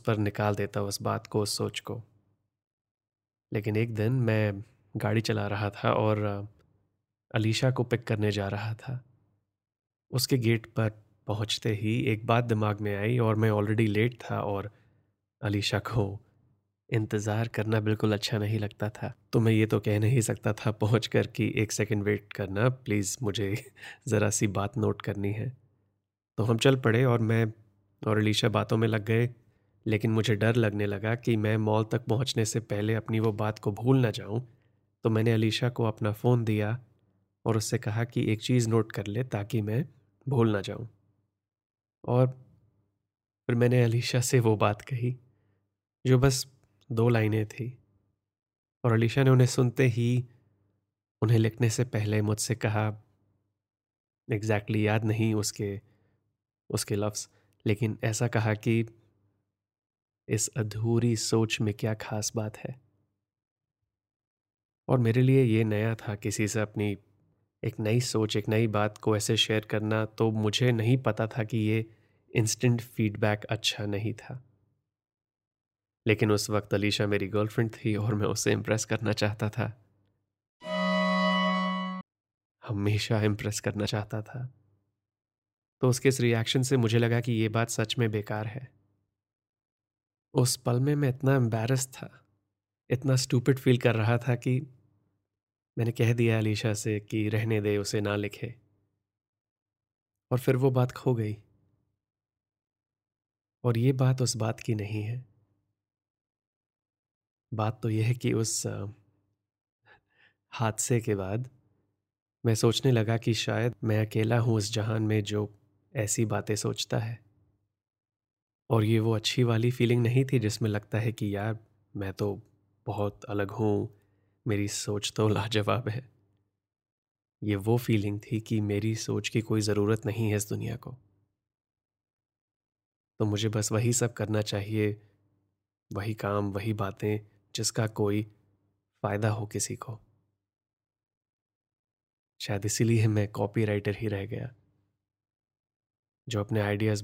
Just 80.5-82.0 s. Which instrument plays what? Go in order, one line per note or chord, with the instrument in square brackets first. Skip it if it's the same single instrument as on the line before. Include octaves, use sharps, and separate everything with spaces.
[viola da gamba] F#3 [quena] D#5 [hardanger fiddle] B5 C#6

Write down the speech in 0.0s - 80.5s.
पर निकाल देता उस बात को, उस सोच को। लेकिन एक दिन मैं गाड़ी चला रहा था और, अलीशा को पिक करने जा रहा था। उसके गेट पर पहुँचते ही एक बात दिमाग में आई और मैं ऑलरेडी लेट था और अलीशा को इंतज़ार करना बिल्कुल अच्छा नहीं लगता था। तो मैं ये तो कह नहीं सकता था, पहुँच कर कि एक सेकेंड वेट करना प्लीज़ मुझे ज़रा सी बात नोट करनी है। तो हम चल पड़े और मैं और अलीशा बातों में लग गए, लेकिन मुझे डर लगने लगा कि मैं मॉल तक पहुँचने से पहले अपनी वो बात को भूल ना जाऊँ। तो मैंने अलीशा को अपना फ़ोन दिया और उससे कहा कि एक चीज़ नोट कर ले ताकि मैं भूल ना जाऊँ। और फिर मैंने अलीशा से वो बात कही, जो बस दो लाइनें थी। और अलीशा ने उन्हें सुनते ही उन्हें लिखने से पहले मुझसे कहा, एग्जैक्टली exactly याद नहीं उसके उसके लफ्ज़, लेकिन ऐसा कहा कि इस अधूरी सोच में क्या खास बात है? और मेरे लिए ये नया था किसी से अपनी एक नई सोच, एक नई बात को ऐसे शेयर करना तो मुझे नहीं पता था कि ये इंस्टेंट फीडबैक अच्छा नहीं था। लेकिन उस वक्त अलीशा मेरी गर्लफ्रेंड थी और मैं उसे इम्प्रेस करना चाहता था।